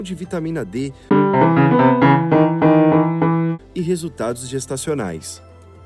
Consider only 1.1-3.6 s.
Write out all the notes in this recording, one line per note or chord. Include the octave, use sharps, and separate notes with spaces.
D3 G3
C3
E3
C#3
B3
C3
C#3 E3
D#3 E3
D#3 E3
E3
E3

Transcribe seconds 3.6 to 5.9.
e resultados gestacionais.